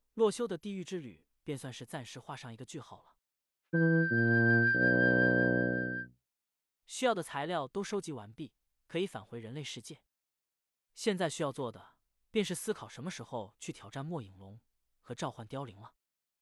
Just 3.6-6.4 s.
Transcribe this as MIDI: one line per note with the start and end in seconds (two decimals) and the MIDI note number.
3.73 4.02 52
3.73 6.01 91
4.11 4.67 46
4.74 6.07 35